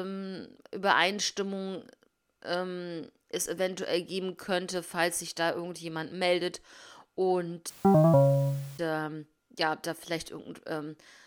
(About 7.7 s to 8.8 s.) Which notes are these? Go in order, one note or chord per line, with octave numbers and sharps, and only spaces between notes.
G3
D#3
E3
C#3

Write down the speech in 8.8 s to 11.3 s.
ähm, ja, da vielleicht irgendeine ähm,